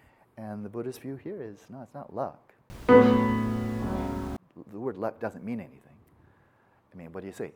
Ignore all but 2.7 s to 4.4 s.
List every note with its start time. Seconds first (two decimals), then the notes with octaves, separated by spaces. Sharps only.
2.89 A2 F#3 A3 B3 C#4
3.82 C#2 C#3 F#3